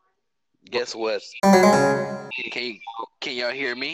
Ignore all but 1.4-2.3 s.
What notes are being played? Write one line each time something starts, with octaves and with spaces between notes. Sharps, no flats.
G3
F#3
G#3
C#3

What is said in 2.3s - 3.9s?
Can you can y'all hear me?